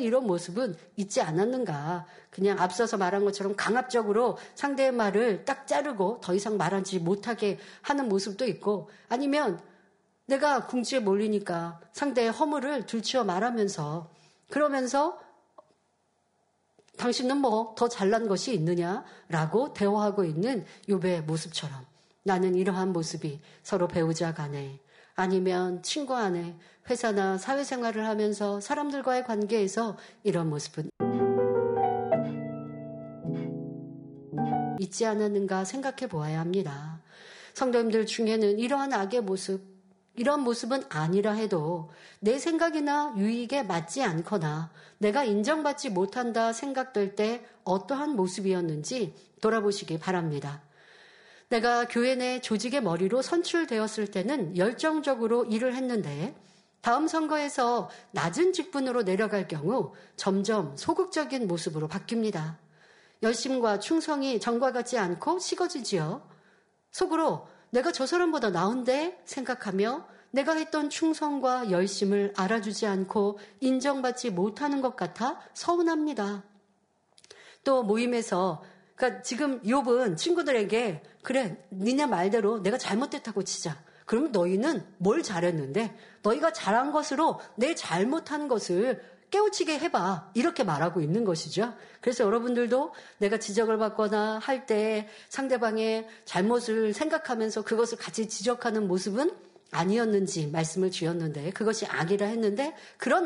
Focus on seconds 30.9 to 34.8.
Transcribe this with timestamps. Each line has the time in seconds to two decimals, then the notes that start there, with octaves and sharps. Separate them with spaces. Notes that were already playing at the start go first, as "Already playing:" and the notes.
31.00 A#2 G3 B3 G4
31.19 G4
31.38 B4
31.55 A#4
31.76 G5
31.83 F#5
32.12 D3 A#3 E5
33.22 C#3 E3 B3
34.32 D3
34.37 A#3 G5
34.52 F#5